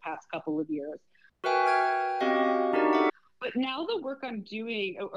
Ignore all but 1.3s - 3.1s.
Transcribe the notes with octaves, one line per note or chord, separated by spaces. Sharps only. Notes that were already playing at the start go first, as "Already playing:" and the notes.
F#4 A#4 B4 E5 G5 G#5
G5 F6 G#6
C4 C#4 F#4 G4 D#5 F5
D4 D#4 F#4 G4 A#4 D5
A4 E5 F#5